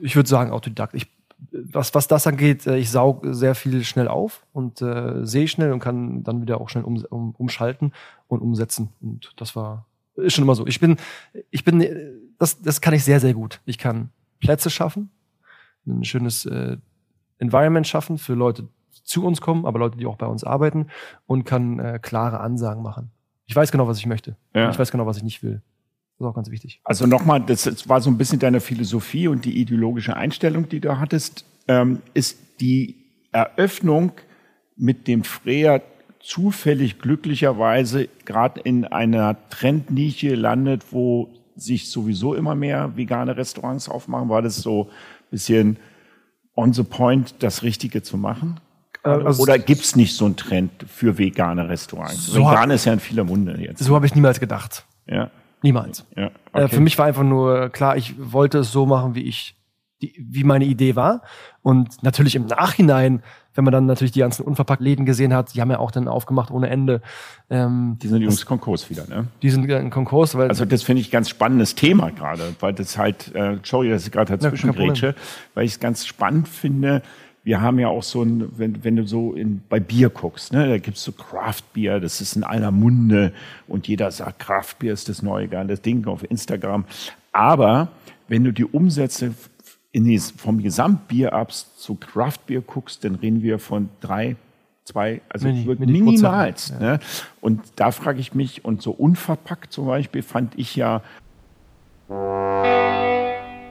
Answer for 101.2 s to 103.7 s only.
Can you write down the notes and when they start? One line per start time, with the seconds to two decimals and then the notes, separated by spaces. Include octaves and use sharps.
102.11 G2
102.64 B3